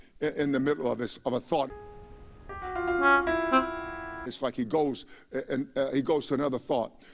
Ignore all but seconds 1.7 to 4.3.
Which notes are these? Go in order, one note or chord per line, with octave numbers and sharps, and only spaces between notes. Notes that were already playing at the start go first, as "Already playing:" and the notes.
Already playing: G#4
G4
F#4
F4
F4
C#4
E4
C4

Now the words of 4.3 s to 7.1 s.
It's like he goes and uh, he goes to another thought.